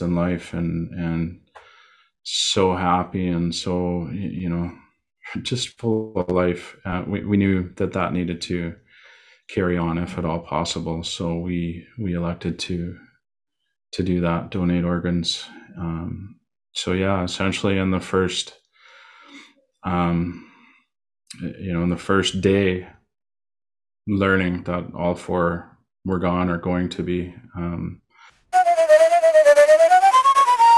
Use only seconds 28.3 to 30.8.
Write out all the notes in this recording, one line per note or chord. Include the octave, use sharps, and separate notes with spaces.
F#5
F5
E5
D#5
E5
F5
E5
D#5
D5
D5
D#5
E5
F#5
G5
C6
C#6
C#6
B5
A#5